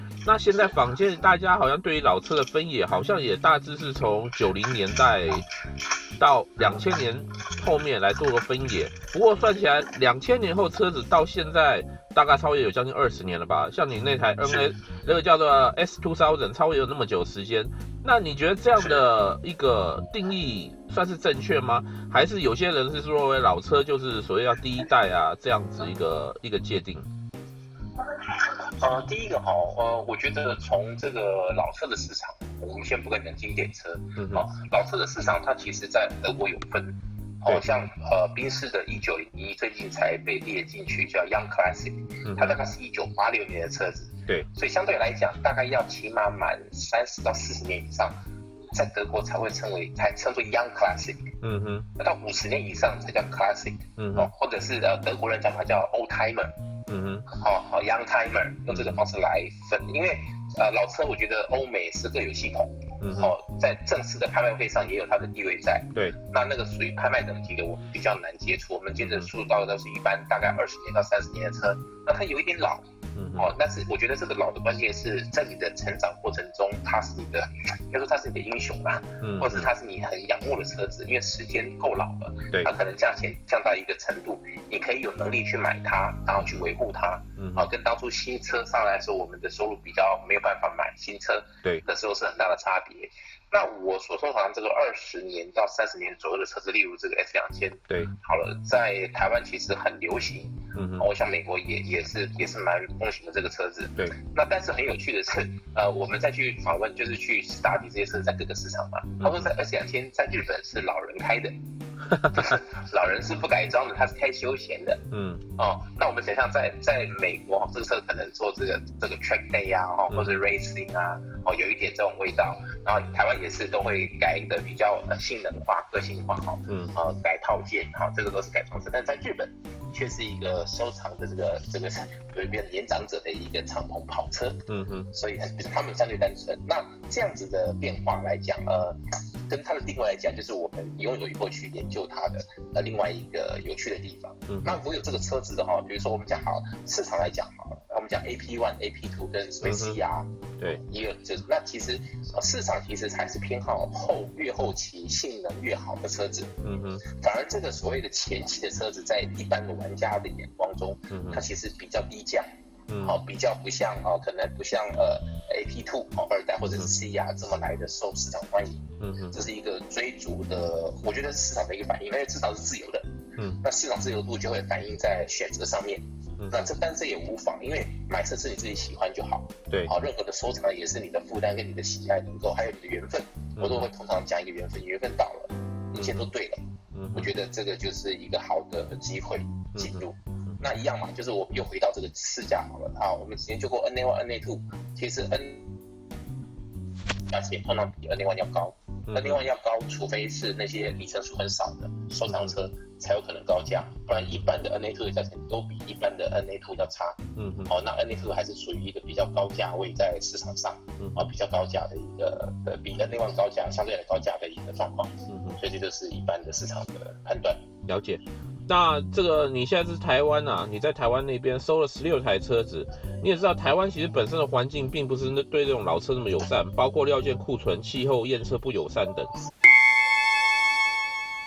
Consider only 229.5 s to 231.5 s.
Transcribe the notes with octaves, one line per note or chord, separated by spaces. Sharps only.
A5 C#6 C7 C#7